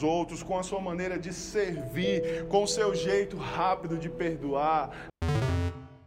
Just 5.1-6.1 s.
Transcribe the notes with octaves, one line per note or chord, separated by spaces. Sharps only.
E2
D3
A2
C3
F2